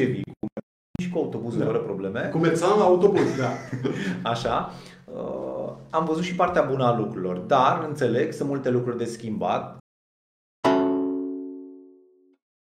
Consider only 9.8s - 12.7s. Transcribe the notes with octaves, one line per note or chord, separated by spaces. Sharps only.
C#4 F#4 A4 E5 B5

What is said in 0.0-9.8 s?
vii, cu și cu autobuzul da. fără probleme. Cu la autobuz, da. așa. Uh, am văzut și partea bună a lucrurilor, dar înțeleg, sunt multe lucruri de schimbat.